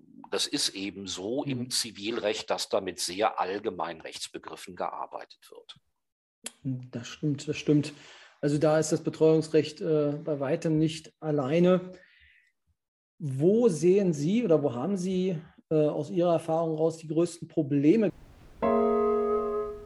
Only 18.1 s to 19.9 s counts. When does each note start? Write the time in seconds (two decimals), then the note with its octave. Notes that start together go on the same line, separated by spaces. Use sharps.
18.62 A#3 G#4 C#5 E5 C6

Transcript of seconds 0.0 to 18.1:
das ist eben so im mhm. Zivilrecht, dass da mit sehr allgemeinen Rechtsbegriffen gearbeitet wird. Das stimmt, das stimmt. Also da ist das Betreuungsrecht äh, bei weitem nicht alleine. Wo sehen Sie oder wo haben Sie äh, aus Ihrer Erfahrung heraus die größten Probleme